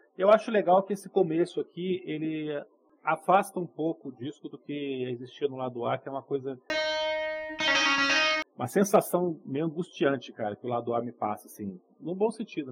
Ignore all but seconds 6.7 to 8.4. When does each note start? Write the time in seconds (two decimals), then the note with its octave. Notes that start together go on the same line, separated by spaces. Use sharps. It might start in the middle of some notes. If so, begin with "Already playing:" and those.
Already playing: D#4
7.60 D#4
7.68 C#4
7.75 D#4
7.85 C#4
7.98 C#4
8.09 D#4